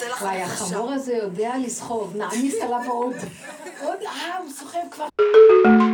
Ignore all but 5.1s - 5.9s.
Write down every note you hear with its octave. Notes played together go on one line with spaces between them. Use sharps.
G#4
A4
F#4
A3
C6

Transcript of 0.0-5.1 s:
וואי, החמור הזה יודע לסחוב, נעמיס עליו עוד. עוד, אה, הוא סוחב כבר